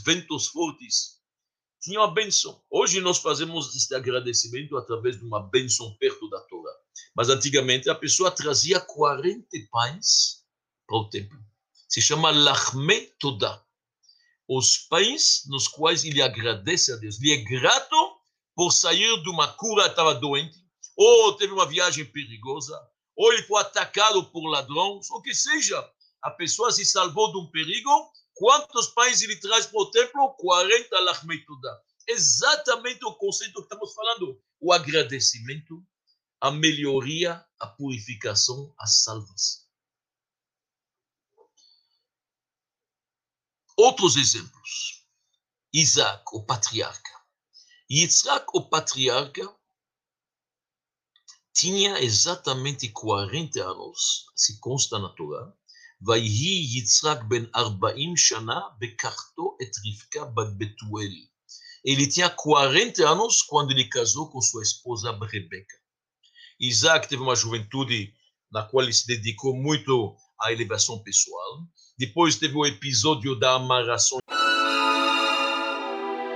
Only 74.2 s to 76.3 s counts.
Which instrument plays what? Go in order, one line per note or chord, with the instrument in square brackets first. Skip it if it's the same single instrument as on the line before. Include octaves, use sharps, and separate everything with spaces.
[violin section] C#4 E4 A4 E6 F#6
D#6 F6
B3 E4 G4